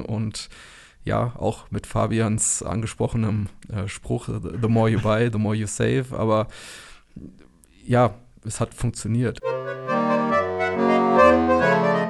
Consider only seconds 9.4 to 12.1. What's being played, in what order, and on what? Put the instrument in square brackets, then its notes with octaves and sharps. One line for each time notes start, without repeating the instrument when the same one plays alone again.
[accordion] C3 A#4 C5
B4 C#5
D#3 G3 A#3 C5 D5
C5 D5
F#2 D5 E5
E5 F#5
C#3 F#3 A#3
D#5 F5
E2 C5 D5
C5
C#3 F3 A3 B4 C#5
D5
D#5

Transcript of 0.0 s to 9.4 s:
Und ja, auch mit Fabians angesprochenem äh, Spruch, the more you buy, the more you save. Aber ja, es hat funktioniert.